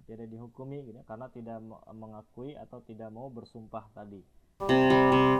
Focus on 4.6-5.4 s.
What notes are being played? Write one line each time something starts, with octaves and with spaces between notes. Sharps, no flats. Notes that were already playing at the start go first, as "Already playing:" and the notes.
Already playing: G3
C3
G3
C3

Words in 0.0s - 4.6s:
tidak dihukumi gitu karena tidak mengakui atau tidak mau bersumpah tadi.